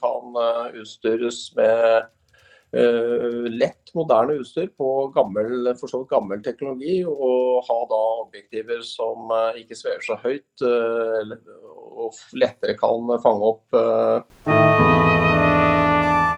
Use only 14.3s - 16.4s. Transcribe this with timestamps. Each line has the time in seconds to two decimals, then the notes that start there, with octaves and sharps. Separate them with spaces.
14.46 A2 D#3 A3 D#5
14.78 G#1 E2 B5
15.28 D4
16.02 A5 D6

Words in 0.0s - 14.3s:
kan utstyres med lett, moderne utstyr på gammel, gammel teknologi, og ha da objektiver som ikke svever så høyt og lettere kan fange opp